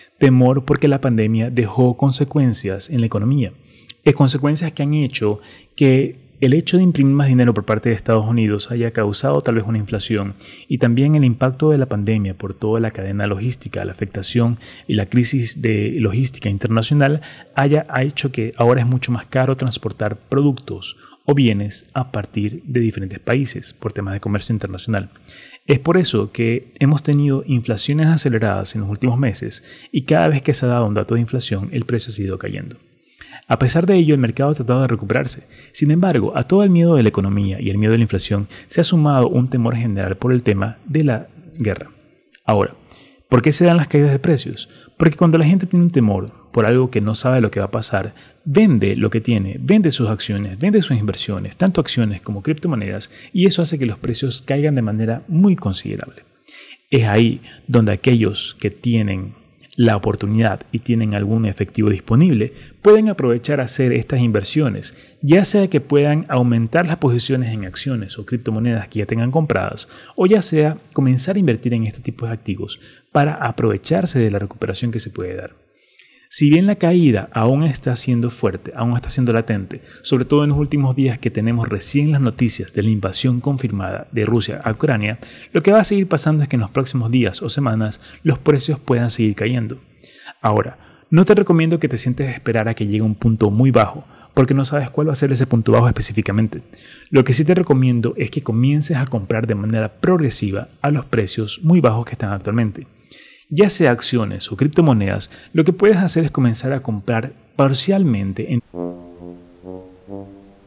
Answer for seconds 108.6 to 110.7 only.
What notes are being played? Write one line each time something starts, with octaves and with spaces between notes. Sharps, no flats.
F2
F2
F#2
G2